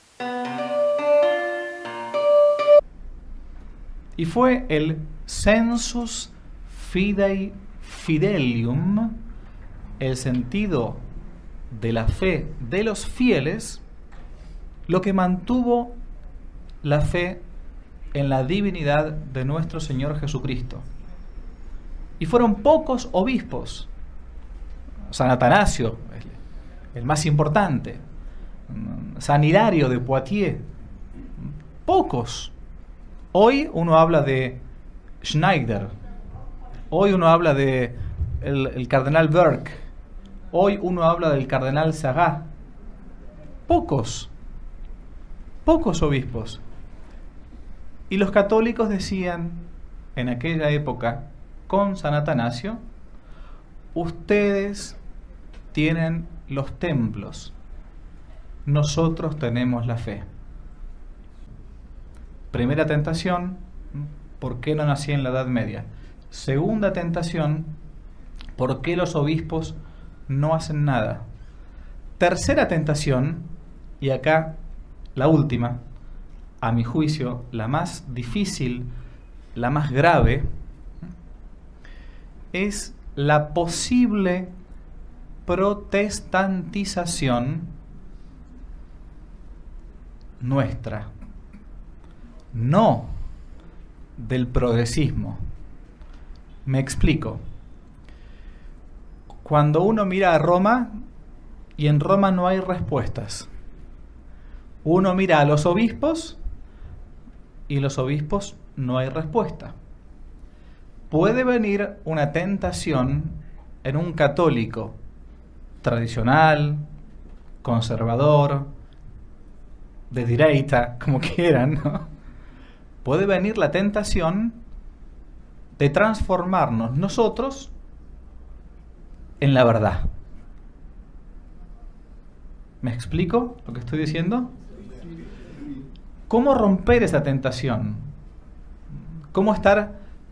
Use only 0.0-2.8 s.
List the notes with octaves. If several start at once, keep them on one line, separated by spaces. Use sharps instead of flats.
B3
C3
D5
D4
F4
A#2
D5
D5